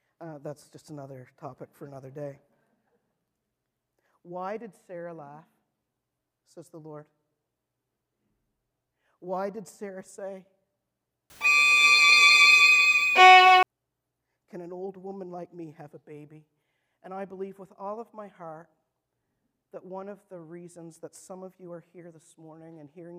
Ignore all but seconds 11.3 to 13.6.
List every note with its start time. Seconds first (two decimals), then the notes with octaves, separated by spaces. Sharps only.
11.44 D6 C7 D#7
13.16 F#4